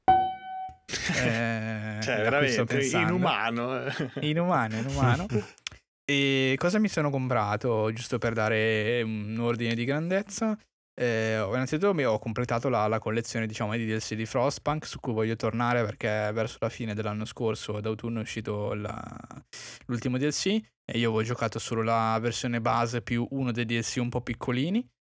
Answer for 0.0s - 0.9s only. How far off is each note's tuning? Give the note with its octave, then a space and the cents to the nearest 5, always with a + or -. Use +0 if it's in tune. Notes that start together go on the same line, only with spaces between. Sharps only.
F#5 +30